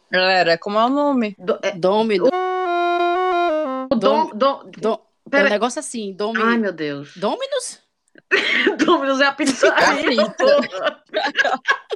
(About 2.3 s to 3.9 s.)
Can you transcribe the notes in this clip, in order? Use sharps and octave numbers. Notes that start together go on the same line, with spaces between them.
F#4
F4
F4
F#4
F4
D#4
C4